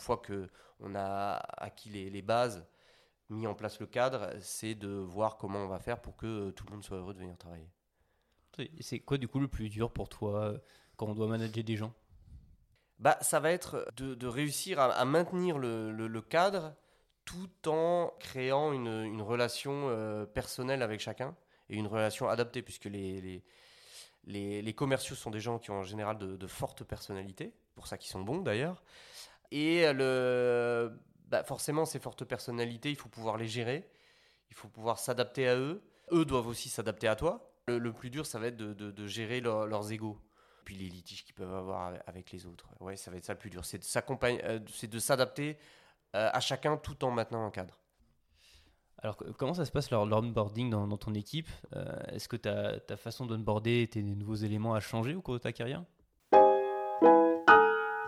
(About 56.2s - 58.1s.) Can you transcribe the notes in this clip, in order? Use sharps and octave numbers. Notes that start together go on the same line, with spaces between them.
G4 C5 D#5 G#5
E4 B4 G#5
A4 G#5 A#5 D#6 F6 F#6